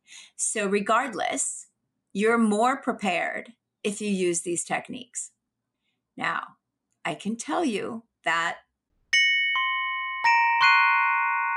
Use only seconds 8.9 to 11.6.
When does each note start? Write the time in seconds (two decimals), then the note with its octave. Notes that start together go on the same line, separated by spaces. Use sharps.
9.13 A#6 C#7 F#7
9.56 C6
10.24 A#5 A#6 D7 E7
10.61 C6 C#6 F#6 C7 D#7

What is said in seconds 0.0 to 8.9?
So regardless, you're more prepared if you use these techniques. Now, I can tell you that